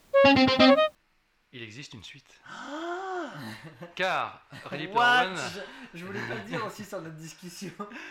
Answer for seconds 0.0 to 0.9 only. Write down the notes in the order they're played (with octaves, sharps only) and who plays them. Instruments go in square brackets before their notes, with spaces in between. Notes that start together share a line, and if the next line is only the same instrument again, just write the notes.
[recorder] C#5
[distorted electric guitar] C#4
C4
C4
[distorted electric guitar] C4 [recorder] D#5
[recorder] C#5
D#5